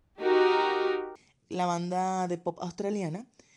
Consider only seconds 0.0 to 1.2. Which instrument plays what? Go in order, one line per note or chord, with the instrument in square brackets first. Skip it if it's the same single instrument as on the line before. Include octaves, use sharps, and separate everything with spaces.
[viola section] D#4 F#4 G4 A#4